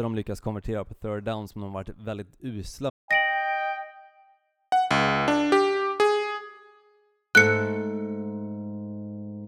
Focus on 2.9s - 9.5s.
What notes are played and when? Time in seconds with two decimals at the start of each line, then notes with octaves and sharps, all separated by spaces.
3.11 D#5 G5 A#6 D7 F#7
4.72 F#5
4.91 C#2
5.28 D4
5.52 G4
6.00 G#4
7.35 G#2 A3 A4 F#6 C#7